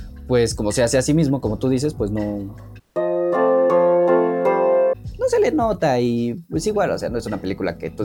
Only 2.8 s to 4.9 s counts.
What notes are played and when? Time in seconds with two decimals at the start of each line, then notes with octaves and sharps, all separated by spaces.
2.96 F3 D#5
3.32 A3 C4 F4 D5
3.70 F3 C#5
4.07 A3 C4 F4
4.45 G3 C5